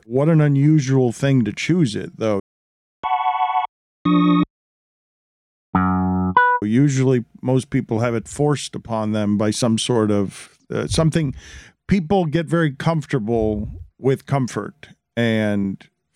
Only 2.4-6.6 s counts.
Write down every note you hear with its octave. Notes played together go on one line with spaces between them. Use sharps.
F#5 A5 B5 C#6
F3 D4 C#6 D#6 A#6
F#2
B4